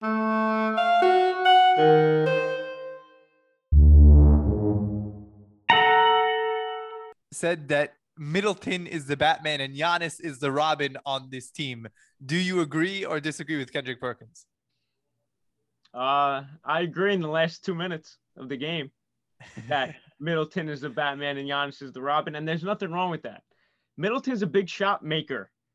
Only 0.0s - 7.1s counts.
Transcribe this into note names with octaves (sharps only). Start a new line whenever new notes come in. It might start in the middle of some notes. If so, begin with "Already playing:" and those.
A3
F5
F#4
F#5
D#3
C5
D2
G#2
A4 F#5 A#5